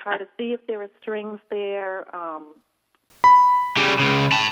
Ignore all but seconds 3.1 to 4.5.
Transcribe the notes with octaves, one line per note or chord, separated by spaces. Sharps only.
B5
C#3 G3
C#2 C#3
A5 B5